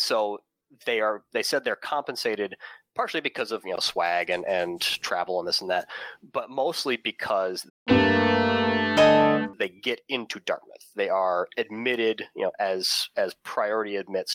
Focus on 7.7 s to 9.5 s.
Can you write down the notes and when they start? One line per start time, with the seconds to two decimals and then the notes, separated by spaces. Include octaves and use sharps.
7.89 G2 A3 A#3 B4
8.97 D3 A4 D#5 G#5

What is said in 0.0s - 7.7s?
so they are. They said they're compensated partially because of you know swag and, and travel and this and that, but mostly because